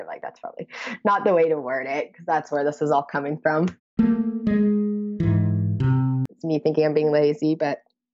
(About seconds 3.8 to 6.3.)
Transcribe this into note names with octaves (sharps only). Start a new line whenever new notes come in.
A3 A#3
G#3
G#2 E3
C3